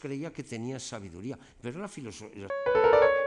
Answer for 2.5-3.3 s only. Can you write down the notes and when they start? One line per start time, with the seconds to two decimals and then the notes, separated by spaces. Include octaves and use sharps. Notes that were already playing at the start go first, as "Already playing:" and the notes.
Already playing: C#5
2.66 B4
2.75 A4
2.84 A#4
2.93 D5
3.02 C#5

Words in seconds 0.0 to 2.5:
creía que tenía sabiduría, pero la, la